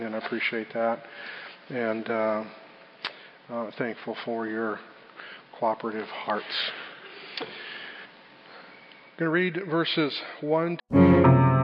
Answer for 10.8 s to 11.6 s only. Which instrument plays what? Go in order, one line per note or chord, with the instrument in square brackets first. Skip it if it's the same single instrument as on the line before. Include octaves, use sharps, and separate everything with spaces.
[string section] F#2 C#3 F3
[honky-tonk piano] C3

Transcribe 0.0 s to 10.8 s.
and I appreciate that. And uh, uh, thankful for your cooperative hearts. I'm going to read verses 1